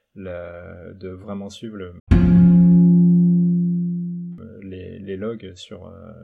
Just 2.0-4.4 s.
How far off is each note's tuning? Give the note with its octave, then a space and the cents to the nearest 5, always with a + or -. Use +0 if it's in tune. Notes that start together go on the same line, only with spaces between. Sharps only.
F3 +0 C#4 +0